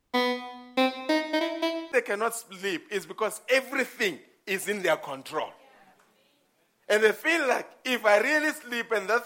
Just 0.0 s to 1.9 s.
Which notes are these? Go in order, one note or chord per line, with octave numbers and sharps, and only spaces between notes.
B3
C4
D#4
D#4
E4
E4